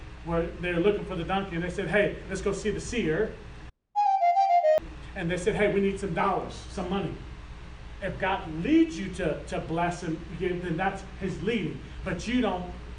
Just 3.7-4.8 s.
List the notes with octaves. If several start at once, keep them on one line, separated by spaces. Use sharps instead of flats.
G#5
G5
F5
G5
F5
D#5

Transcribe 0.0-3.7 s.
where they're looking for the donkey, and they said, hey, let's go see the seer.